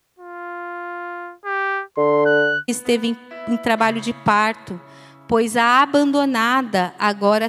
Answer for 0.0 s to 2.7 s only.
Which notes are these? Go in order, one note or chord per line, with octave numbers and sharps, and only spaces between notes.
F4
G4
D3 C6
F#6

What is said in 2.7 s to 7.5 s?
esteve em, em trabalho de parto, pois a abandonada agora